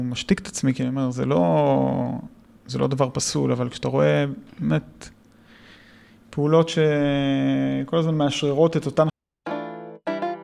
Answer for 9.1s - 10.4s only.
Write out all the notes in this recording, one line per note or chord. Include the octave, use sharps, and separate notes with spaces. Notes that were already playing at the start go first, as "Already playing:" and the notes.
E3 A3 D4 F4
E3 G3 D4 E4
F4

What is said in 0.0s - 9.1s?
משתיק את עצמי, כי אני אומר, זה לא, זה לא דבר פסול, אבל כשאתה רואה באמת פעולות שכל הזמן מאשררות את אותן